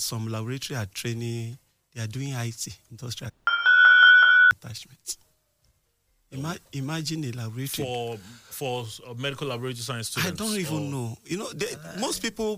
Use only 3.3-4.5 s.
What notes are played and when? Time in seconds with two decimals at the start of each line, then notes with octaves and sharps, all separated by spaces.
3.47 F6
3.66 F#6
3.85 F6
4.03 F6
4.23 F6